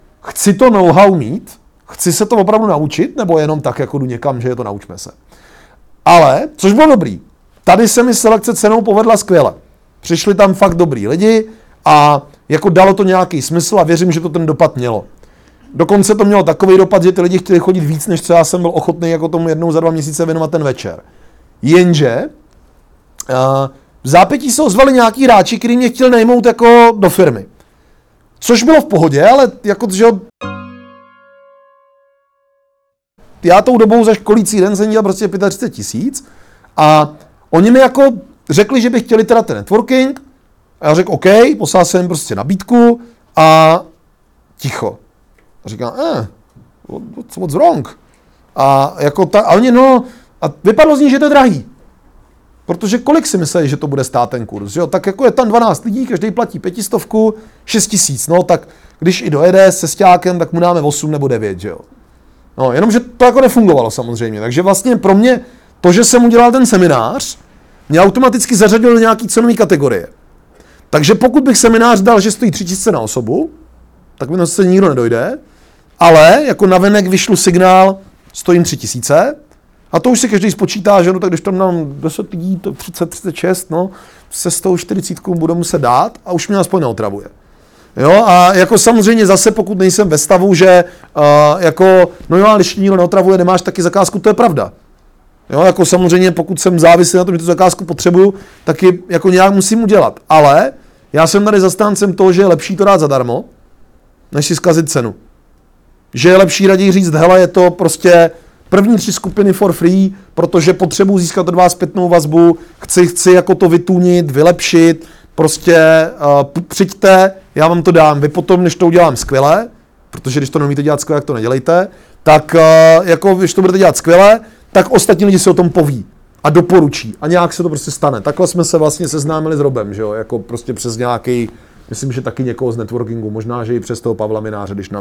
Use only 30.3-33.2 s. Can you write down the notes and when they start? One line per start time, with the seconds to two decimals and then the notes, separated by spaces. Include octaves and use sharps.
30.41 G2 B3 C#5 C6 D#6 F6